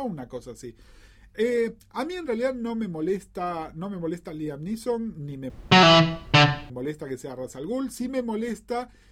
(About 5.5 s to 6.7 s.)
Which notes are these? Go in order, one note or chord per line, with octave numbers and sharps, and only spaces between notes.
F#3
E3
D3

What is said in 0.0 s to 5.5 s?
Una cosa así. Eh, a mí en realidad no me molesta, no me molesta Liam Neeson, ni me